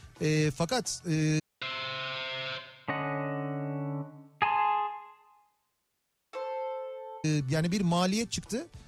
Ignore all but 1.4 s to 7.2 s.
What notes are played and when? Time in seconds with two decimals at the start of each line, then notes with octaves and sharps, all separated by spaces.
1.62 C5 E5
2.88 D3 C#4 D#5 F#5
4.42 G#4 G#5 A5 C6
6.33 A4 C5